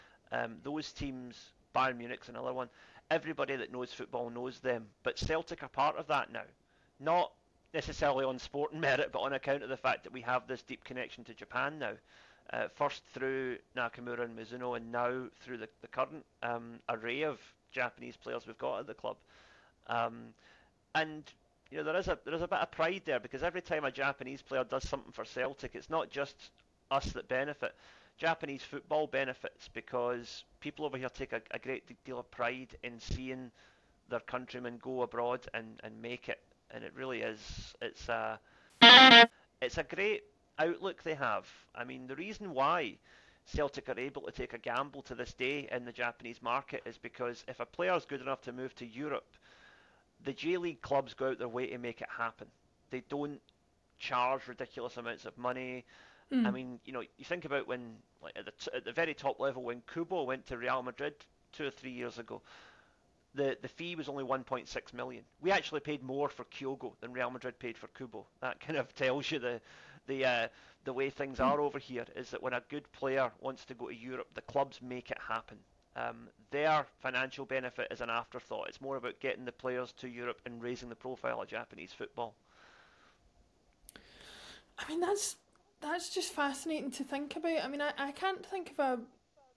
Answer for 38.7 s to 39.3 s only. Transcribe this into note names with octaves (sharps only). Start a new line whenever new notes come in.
A#3
B3
C4
A#3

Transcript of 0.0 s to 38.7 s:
um, those teams, Bayern Munich's another one. Everybody that knows football knows them, but Celtic are part of that now. Not necessarily on sporting merit, but on account of the fact that we have this deep connection to Japan now. Uh, first through Nakamura and Mizuno, and now through the, the current um, array of Japanese players we've got at the club. Um, and you know there is a there is a bit of pride there because every time a Japanese player does something for Celtic, it's not just us that benefit. Japanese football benefits because people over here take a, a great deal of pride in seeing their countrymen go abroad and, and make it, and it really is it's a